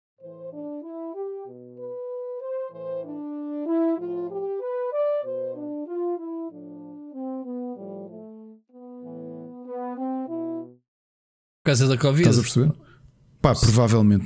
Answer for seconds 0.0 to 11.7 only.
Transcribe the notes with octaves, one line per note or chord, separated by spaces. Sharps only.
A2 E3 C5
D4
E4
G4
B2
B4
C5
A2 E3 C5
D4
E4
A2 F3 F4
G4
B4
D5
B2 C5
D4
F4
E4
A2 F3 D4
C4
B3
A2 F3 G3
A3
B3
A2 E3
B3
C4
B2 E4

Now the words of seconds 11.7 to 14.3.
causa da Covid. Estás a perceber? Pá, provavelmente,